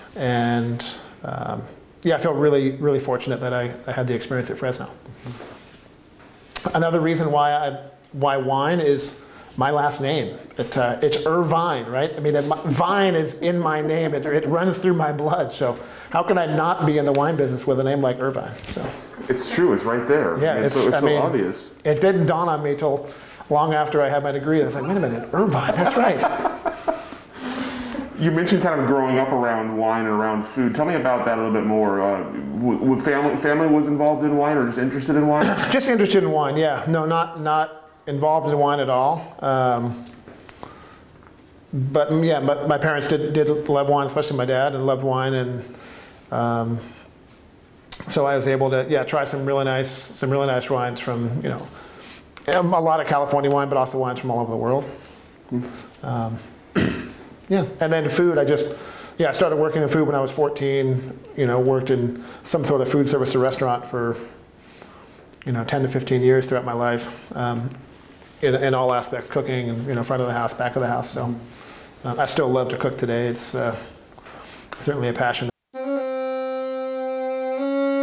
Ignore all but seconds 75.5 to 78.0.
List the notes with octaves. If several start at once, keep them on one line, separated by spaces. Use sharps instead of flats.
C4
C#4
C4
C#4